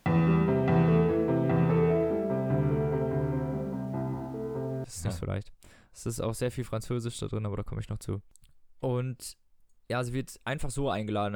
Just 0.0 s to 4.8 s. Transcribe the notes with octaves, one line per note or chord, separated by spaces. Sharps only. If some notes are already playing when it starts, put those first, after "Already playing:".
E2
G3
C3
E2
A3
E3
C3
E2
A4
E4
G3
C3
D2
A3
C3
D2
C4
G3
C3
C2
C2
A3
C3